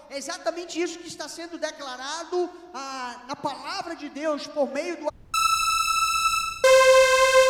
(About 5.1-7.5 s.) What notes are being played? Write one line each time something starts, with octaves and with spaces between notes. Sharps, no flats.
E6
C5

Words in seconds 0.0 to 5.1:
É exatamente isso que está sendo declarado ah, na palavra de Deus por meio do